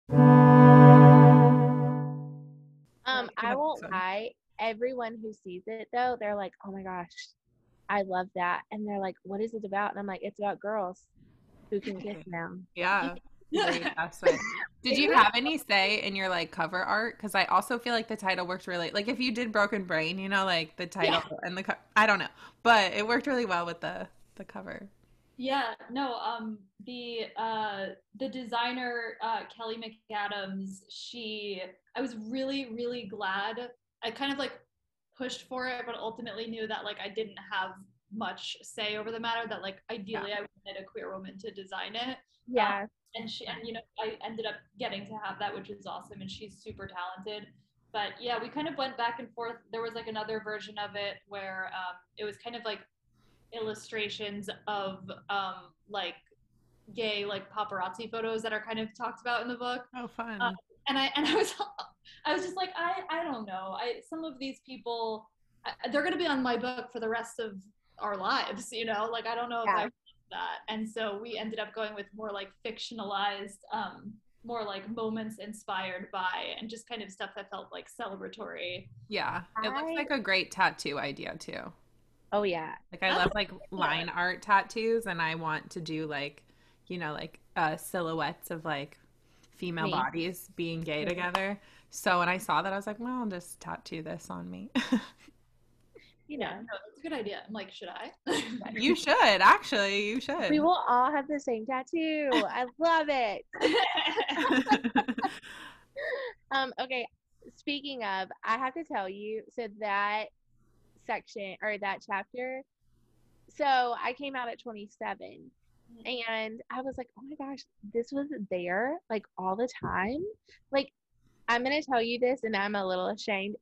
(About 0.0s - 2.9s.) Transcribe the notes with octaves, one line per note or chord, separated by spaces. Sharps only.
D3 B3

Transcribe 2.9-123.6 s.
Um, I won't episode. lie. Everyone who sees it though, they're like, "Oh my gosh, I love that," and they're like, "What is it about?" And I'm like, "It's about girls who can kiss now." Yeah. Very fast way. Did you have any say in your like cover art? Because I also feel like the title worked really like if you did Broken Brain, you know, like the title and the co- I don't know, but it worked really well with the the cover. Yeah, no, um the uh the designer uh Kelly McAdams, she I was really really glad. I kind of like pushed for it but ultimately knew that like I didn't have much say over the matter that like ideally I wanted a queer woman to design it. Yeah, and she and you know I ended up getting to have that which is awesome and she's super talented but yeah we kind of went back and forth there was like another version of it where um, it was kind of like illustrations of um, like gay like paparazzi photos that are kind of talked about in the book Oh, fun. Um, and I and I was I was just like I I don't know. I some of these people I, they're going to be on my book for the rest of our lives, you know? Like I don't know if I want that. And so we ended up going with more like fictionalized um more like moments inspired by and just kind of stuff that felt like celebratory. Yeah. It looks like a great tattoo idea too. Oh yeah. Like I love like line art tattoos and I want to do like, you know, like uh silhouettes of like female Me. bodies being gay together. So when I saw that I was like, well, I'll just tattoo this on me. You Yeah, know. no, that's a good idea. I'm like, should I? you should, actually. You should. We will all have the same tattoo. I love it. Um, okay. Speaking of, I have to tell you, so that section or that chapter, so I came out at 27 and I was like, oh my gosh, this was there like all the time. Like, I'm going to tell you this and I'm a little ashamed.